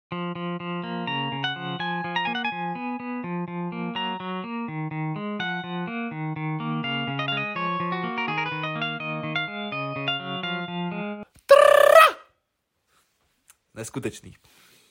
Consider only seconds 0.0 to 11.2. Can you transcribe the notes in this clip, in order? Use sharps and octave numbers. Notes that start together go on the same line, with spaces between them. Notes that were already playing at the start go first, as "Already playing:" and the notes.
F3
F3
F3
A#3
C#3 A#5
C#3
F#5
F3
F3 G#5
F3
A#5
A#3 G#5
F#5
G#5
F3
B3
B3
F3
F3
A#3
F#3 A#5
F#3
A#3
D#3
D#3
G#3
F3 F#5
F3
A#3
D#3
D#3
A#3
C#3 F5
C#3
D#5
F5
G#3
D#5
F3 C#5
F3
F#4
A#3
A#4
D#3 G#4
A#4
B4
D#3
D#5
A#3
F5
D#3 D#5
D#3
F5
G#3
C#3 D#5
C#3
F5
F#3
F3 F5
F3
G#3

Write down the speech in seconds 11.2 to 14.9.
Trrra! Neskutečný.